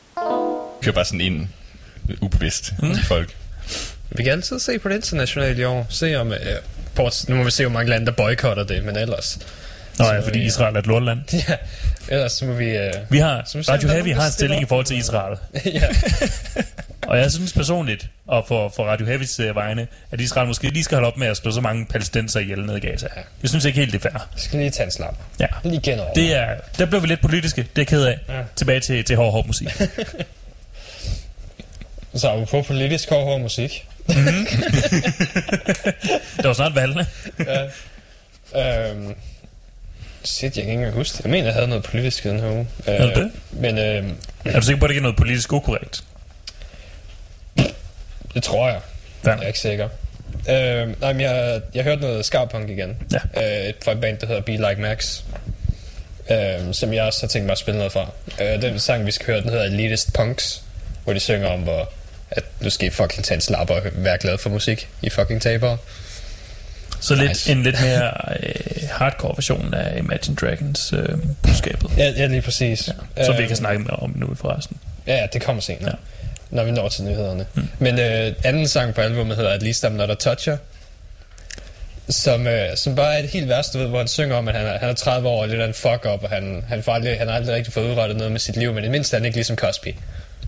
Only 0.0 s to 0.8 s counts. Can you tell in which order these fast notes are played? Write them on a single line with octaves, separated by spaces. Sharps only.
F4 A3 D#4 B3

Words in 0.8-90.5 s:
kører bare sådan ind ubevidst mm. til folk. Vi kan altid se på det internationale i år. Se om... Øh, port, nu må vi se, hvor mange lande, der boykotter det, men ellers... Nå ja, fordi ja. Israel er et lortland. Ja, ellers så må vi... Øh, Vi har, vi ser, Radio Heavy har en stilling i forhold til Israel. ja. Og jeg synes personligt, og for, for Radio Heavys uh, vegne, at Israel måske lige skal holde op med at slå så mange palæstinenser ihjel ned i Gaza. Jeg synes ikke helt, det er fair. Jeg skal lige tage en slap. Ja. Lige igen over. Det er, der blev vi lidt politiske, det er jeg ked af. Ja. Tilbage til, til hård, hård musik. Så er vi på politisk hård, hård musik. Det var snart valgene. ja. øhm, Shit, jeg kan ikke engang huske det. Jeg mener, jeg havde noget politisk i den her uge. Er det det? Men øh, Er du sikker på, at det ikke er noget politisk ukorrekt? det tror jeg. Ja. Jeg er ikke sikker. Øh, nej, men jeg, jeg hørte noget Scarpunk igen. Ja. Øh, fra et band, der hedder Be Like Max. Øh, som jeg også har tænkt mig at spille noget fra. Øh, den sang, vi skal høre, den hedder Elitist Punks. Hvor de synger om, hvor, at nu skal I fucking tage en slapper og være glad for musik. I fucking tabere. Så lidt, Nice. en lidt mere øh, hardcore version af Imagine Dragons øh, budskabet. Ja, ja lige præcis. Ja, som vi Øh, kan snakke mere om nu forresten. Ja, ja, det kommer senere. Ja. Når vi når til nyhederne. Mm. Men øh, anden sang på albumet hedder At Least I'm Not a Toucher. Som, øh, som bare er et helt værst, du ved, hvor han synger om, at han er, han er 30 år og lidt af en fuck up, og han, han, får aldrig, han har aldrig rigtig fået udrettet noget med sit liv, men i mindste er han ikke ligesom Cosby.